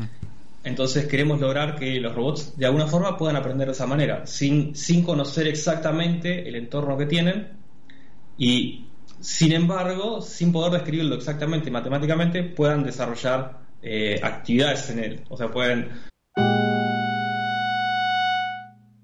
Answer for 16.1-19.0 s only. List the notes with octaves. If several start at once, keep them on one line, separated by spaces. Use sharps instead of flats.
A#2 G#3 G4 F#5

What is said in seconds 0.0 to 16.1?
Entonces queremos lograr que los robots de alguna forma puedan aprender de esa manera, sin, sin conocer exactamente el entorno que tienen y sin embargo, sin poder describirlo exactamente matemáticamente, puedan desarrollar eh, actividades en él. O sea, pueden,